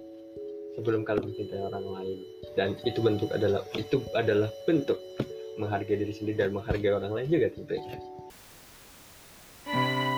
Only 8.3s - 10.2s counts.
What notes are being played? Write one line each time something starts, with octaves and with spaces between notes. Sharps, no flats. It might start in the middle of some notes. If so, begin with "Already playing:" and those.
C3 D4 B5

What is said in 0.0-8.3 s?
sebelum kalian mencintai orang lain. Dan itu bentuk adalah itu adalah bentuk menghargai diri sendiri dan menghargai orang lain juga tentunya.